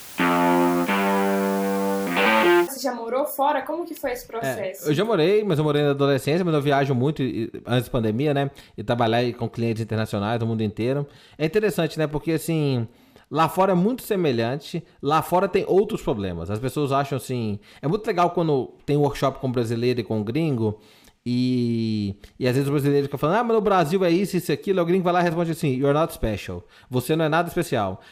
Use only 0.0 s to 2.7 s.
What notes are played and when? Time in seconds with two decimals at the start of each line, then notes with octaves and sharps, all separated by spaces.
0.20 F2
0.88 G2
2.07 F2
2.16 G2
2.25 A2
2.43 F3